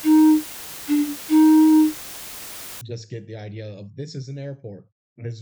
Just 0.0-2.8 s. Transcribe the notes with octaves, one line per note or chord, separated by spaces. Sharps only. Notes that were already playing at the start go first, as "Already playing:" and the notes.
D#4
D4
D#4